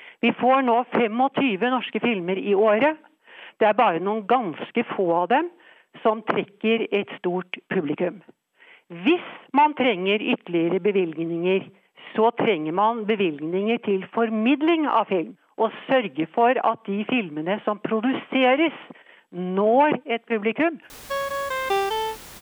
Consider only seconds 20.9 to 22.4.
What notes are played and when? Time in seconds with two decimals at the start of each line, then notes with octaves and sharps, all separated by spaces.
21.10 C#5
21.30 C#5
21.50 C5
21.70 G4
21.90 A4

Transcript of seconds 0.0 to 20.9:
Vi får nå 25 norske filmer i året. Det er bare noen ganske få av dem som trekker et stort publikum. Hvis man trenger ytterligere bevilgninger, så trenger man bevilgninger til formidling av film. Og sørge for at de filmene som produseres, når et publikum.